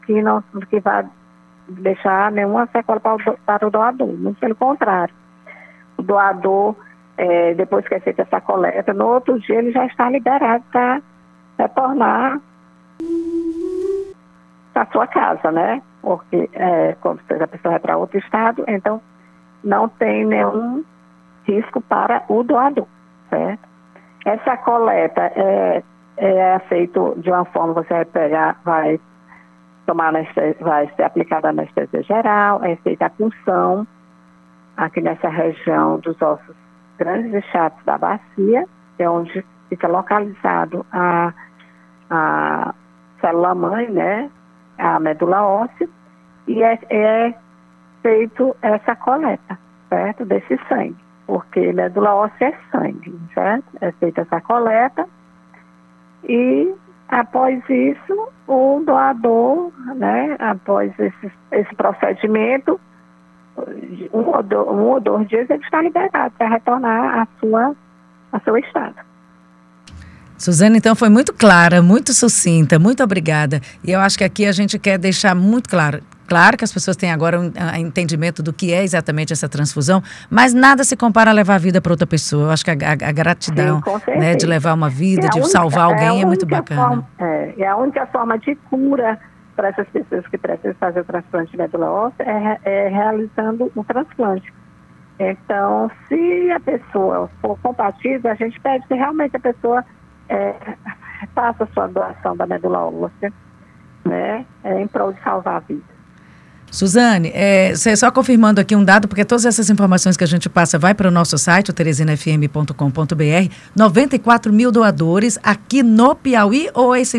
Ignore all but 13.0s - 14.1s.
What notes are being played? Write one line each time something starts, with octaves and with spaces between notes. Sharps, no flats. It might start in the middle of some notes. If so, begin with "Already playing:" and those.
Already playing: E4
E4
F#4
G4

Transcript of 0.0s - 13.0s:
que não que vai deixar nenhuma sequela para o, para o doador, muito pelo contrário. O doador, é, depois que é feita essa coleta, no outro dia ele já está liberado para retornar